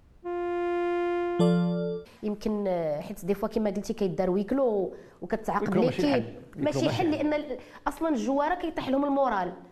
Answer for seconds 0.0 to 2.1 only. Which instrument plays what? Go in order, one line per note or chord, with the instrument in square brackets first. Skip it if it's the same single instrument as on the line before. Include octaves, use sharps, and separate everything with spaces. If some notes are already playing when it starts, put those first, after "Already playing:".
[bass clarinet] F4
[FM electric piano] F3 A4 D5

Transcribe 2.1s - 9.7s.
يمكن حيت des fois كما قلتي كيدار ويكلو وكتعاقب l'équipe ماشي حل. لأن أصلا الجوارة كيطيح لهم ال moral.